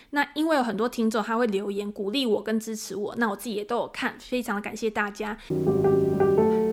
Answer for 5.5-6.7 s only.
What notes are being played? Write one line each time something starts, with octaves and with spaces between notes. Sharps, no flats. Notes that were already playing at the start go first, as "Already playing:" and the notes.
Already playing: F#2 D#3 G3
G#1 G4
G4
F#2
G3
G4
F#3 A3 A4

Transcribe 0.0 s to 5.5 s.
那因为有很多听众他会留言鼓励我跟支持我，那我自己也都有看，非常的感谢大家。